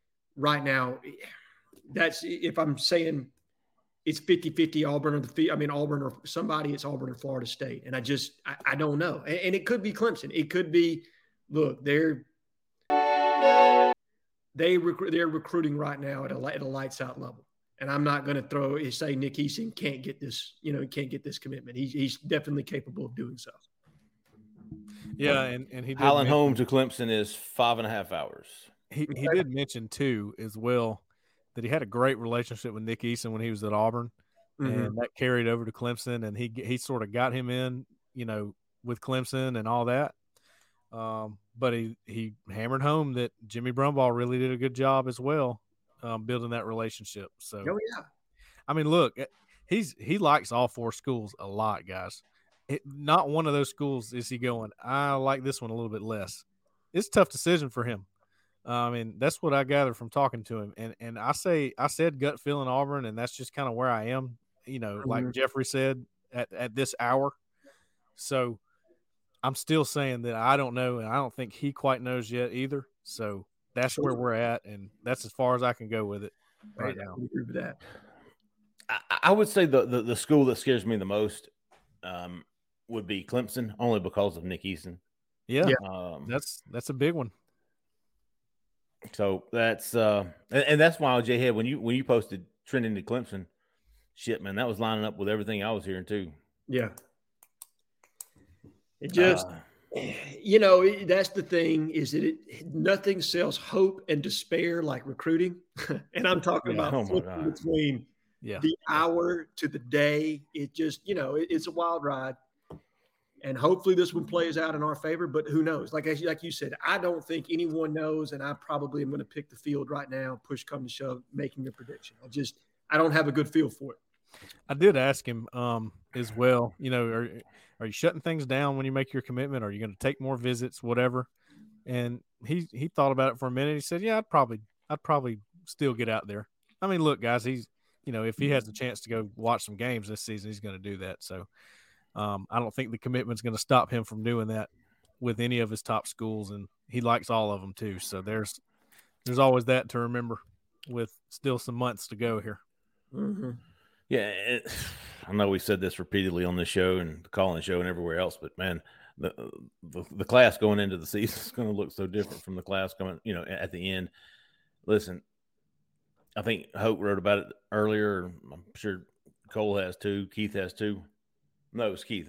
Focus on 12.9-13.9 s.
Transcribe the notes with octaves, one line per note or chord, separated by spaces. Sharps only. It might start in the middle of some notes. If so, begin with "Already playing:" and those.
Already playing: D4 F#4 A4
B3 F#4 A4 C#5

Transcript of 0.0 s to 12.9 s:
right now. That's if I'm saying it's 50-50 Auburn or the I mean Auburn or somebody, it's Auburn or Florida State. And I just I, I don't know. And, and, it could be Clemson. It could be look, they're